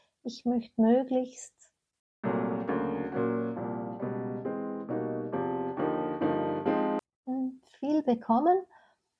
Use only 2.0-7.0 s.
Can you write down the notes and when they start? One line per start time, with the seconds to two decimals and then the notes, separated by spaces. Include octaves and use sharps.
2.24 C2 A#2 F#3 A3
2.68 D2 C#3 F#3 A#3
3.12 A#2 F#3 A#3 C#4 F#4
3.56 C2 A#2 F3
4.00 C#2 B2 G3
4.44 E3 G#3 C4
4.88 B2 G3 A#3 D#4 F#4
5.32 E2 C3 F3
5.77 D#2 D3 F3 A#3 D#4
6.21 G2 D3 F3 A#3 D#4
6.66 F3 G#3 C4 D#4